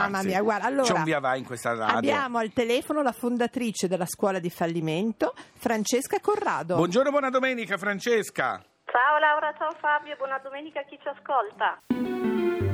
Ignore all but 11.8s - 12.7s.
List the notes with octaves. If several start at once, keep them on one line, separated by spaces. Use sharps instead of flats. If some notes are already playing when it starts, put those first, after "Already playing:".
B3
F#4
A3
F4
G2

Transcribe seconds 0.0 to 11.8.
mamma mia, guarda. Allora, C'è un via vai in questa radio. abbiamo al telefono la fondatrice della scuola di fallimento, Francesca Corrado. Buongiorno, buona domenica, Francesca. Ciao Laura, ciao Fabio, buona domenica a chi ci ascolta.